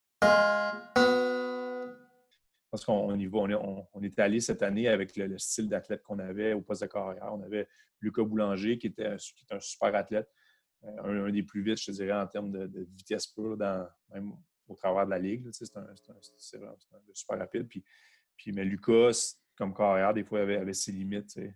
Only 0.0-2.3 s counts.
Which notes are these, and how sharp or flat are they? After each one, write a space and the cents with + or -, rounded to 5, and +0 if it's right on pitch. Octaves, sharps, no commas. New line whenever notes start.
G#3 +0 F4 +15
B3 +20 F#4 -30